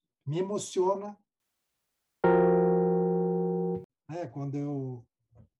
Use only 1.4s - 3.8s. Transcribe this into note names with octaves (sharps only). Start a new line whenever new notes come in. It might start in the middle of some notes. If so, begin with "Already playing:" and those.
F3 F#4 A#4 G5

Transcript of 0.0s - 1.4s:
me emociona